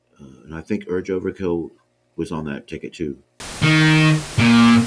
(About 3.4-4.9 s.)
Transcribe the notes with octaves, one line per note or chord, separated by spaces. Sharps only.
D#3
A#2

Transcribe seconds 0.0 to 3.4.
Uh, and I think Urge Overkill was on that ticket too.